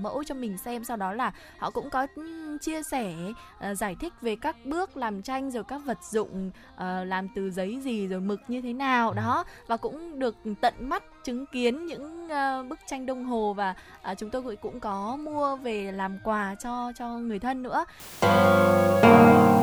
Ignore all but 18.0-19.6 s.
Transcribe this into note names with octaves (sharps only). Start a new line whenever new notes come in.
G2 F3 B3 C#5
G2 B2 D#3 A#3 C4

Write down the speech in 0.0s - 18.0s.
mẫu cho mình xem sau đó là họ cũng có chia sẻ uh, giải thích về các bước làm tranh rồi các vật dụng uh, làm từ giấy gì rồi mực như thế nào ừ. đó và cũng được tận mắt chứng kiến những uh, bức tranh đồng hồ và uh, chúng tôi cũng có mua về làm quà cho cho người thân nữa